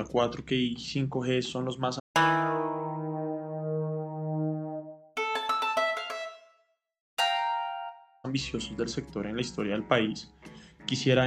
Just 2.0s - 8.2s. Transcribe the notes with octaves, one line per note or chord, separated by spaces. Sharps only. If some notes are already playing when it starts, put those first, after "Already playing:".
D#3 E3
A4
A5
E6
A5
E5
F5
E5
F5 G5 A#5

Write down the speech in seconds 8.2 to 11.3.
ambiciosos del sector en la historia del país. Quisiera